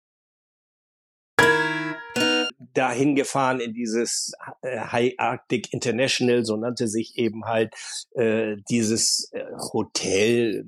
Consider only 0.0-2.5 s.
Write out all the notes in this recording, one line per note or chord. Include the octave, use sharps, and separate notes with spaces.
D#3 E4 A#4 B5 G#6
B3 D#4 F6